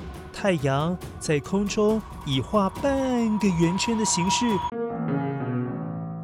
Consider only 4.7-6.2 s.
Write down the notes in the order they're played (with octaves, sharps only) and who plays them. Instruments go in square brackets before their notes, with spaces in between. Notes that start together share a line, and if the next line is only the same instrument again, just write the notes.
[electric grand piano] A#3
A1
C#3
B2
A1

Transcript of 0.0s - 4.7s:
太阳在空中以画半个圆圈的形式